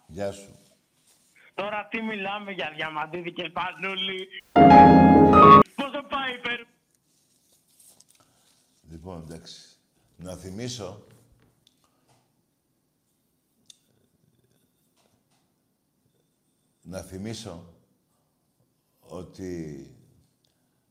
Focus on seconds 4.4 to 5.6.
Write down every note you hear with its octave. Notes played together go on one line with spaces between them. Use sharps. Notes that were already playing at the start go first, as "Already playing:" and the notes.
F2 D#3 G#3 F5
G#5
F2 D#3 G#3
F2 D#3 G#3
D#6
D#3 G#3 C#6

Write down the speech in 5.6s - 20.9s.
Πώς το πάει υπέρ... Λοιπόν, εντάξει. Να θυμίσω να θυμίσω ότι